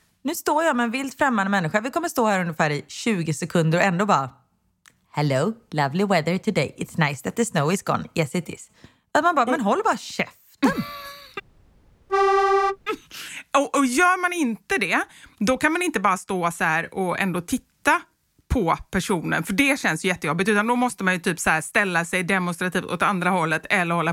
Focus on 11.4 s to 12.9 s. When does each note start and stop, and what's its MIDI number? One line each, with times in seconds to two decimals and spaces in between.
12.12 12.69 67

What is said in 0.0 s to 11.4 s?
nu står jag med en vilt främmande människa. Vi kommer stå här ungefär i 20 sekunder och ändå bara Hello, lovely weather today. It's nice that the snow is gone. Yes it is. Att man bara, men håll bara käften.